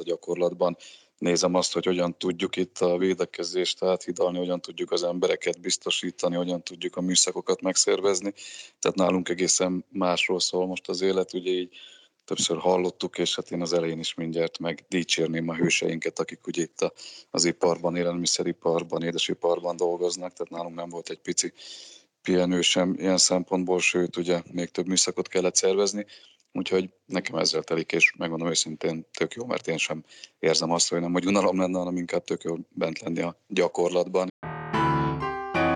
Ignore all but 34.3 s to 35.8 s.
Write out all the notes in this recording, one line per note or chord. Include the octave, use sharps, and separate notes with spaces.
D#1
F1 D2 E3 A4 B5
G4 C6
F2 E3 C#5 D#5 F#5 D7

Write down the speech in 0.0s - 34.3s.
a gyakorlatban. Nézem azt, hogy hogyan tudjuk itt a védekezést áthidalni, hogyan tudjuk az embereket biztosítani, hogyan tudjuk a műszakokat megszervezni. Tehát nálunk egészen másról szól most az élet, ugye így többször hallottuk, és hát én az elején is mindjárt meg dicsérném a hőseinket, akik ugye itt az iparban, élelmiszeriparban, édesiparban dolgoznak, tehát nálunk nem volt egy pici pihenő sem ilyen szempontból, sőt ugye még több műszakot kellett szervezni, úgyhogy nekem ezzel telik, és megmondom őszintén tök jó, mert én sem érzem azt, hogy nem, hogy unalom lenne, hanem inkább tök jó bent lenni a gyakorlatban